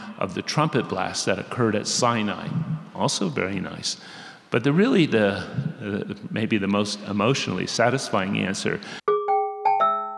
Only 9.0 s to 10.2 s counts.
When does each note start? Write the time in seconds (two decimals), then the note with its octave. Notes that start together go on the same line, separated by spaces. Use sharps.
9.08 G#4 D6
9.28 G5
9.65 G5 A5
9.80 E5 E6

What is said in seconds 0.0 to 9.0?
of the trumpet blast that occurred at Sinai. Also very nice. But the really the uh, maybe the most emotionally satisfying answer